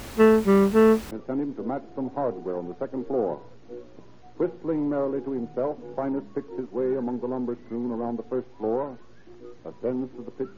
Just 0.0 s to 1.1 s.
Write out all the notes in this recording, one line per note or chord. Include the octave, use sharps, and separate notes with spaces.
A3
G3
A3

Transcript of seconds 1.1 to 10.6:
has sent him to match some hardware on the second floor. Whistling merrily to himself, Finus picks his way among the lumber strewn around the first floor, ascends to the pitch